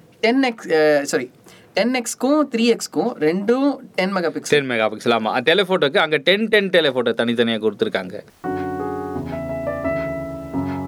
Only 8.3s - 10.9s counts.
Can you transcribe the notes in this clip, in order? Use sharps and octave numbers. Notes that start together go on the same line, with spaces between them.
F#2 D3 F#3 F#4
G#4
E2 C#3 E3
E5
E5
D5
D2 C#3 E3 E5
F#2 C#3 F#3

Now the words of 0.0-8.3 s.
டென் எக்ஸ் சாரி டென் எக்ஸ்க்கும் த்ரீ எக்ஸ்க்கும் ரெண்டும் ten mega pixel ten mega pixel ஆமாம் டெலிஃபோட்டோக்கு அங்கே டென் டென் டெலிஃபோட்டோ தனித்தனியாக கொடுத்துருக்காங்க.